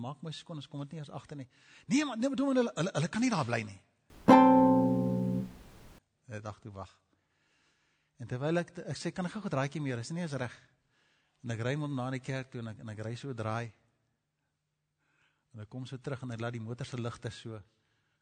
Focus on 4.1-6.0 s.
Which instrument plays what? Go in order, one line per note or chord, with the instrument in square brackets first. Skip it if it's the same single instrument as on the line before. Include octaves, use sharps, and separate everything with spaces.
[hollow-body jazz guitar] B1 C4 C5 G5 A5